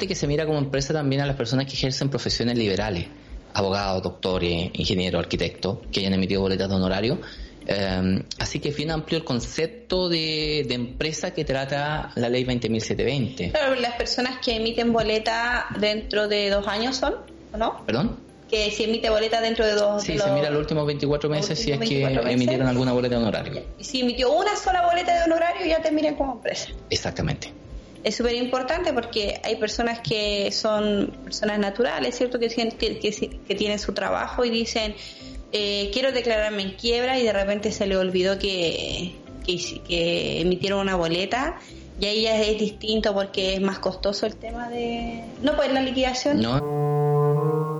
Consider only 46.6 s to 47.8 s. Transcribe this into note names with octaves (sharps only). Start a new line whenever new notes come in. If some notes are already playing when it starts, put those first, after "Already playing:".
Already playing: D3
D#3
D#3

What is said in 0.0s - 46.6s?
que se mira como empresa también a las personas que ejercen profesiones liberales, abogados, doctores, ingenieros, arquitectos, que hayan emitido boletas de honorario. Eh, así que es bien amplio el concepto de, de empresa que trata la ley 20.720. Pero las personas que emiten boleta dentro de dos años son, ¿o no? ¿Perdón? Que si emite boleta dentro de dos Sí, de se mira los últimos 24 meses si es que 24 meses. emitieron alguna boleta de honorario. Y si emitió una sola boleta de honorario, ya te miran como empresa. Exactamente. Es súper importante porque hay personas que son personas naturales, ¿cierto? Que tienen, que, que- tienen su trabajo y dicen, eh, quiero declararme en quiebra y de repente se le olvidó que, que, emitieron una boleta y ahí ya es distinto porque es más costoso el tema de... No, pues la liquidación. No,